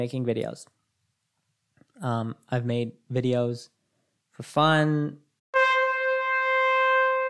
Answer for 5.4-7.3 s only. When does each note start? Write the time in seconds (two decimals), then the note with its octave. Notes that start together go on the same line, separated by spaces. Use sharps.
5.54 C5
5.83 C5